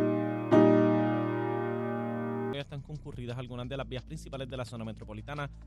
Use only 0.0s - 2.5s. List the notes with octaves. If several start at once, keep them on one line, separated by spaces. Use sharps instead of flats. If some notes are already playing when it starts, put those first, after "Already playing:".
Already playing: A#2 G3 D#4
A#2 G3 D#4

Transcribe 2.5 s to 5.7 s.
ya están concurridas algunas de las vías principales de la zona metropolitana,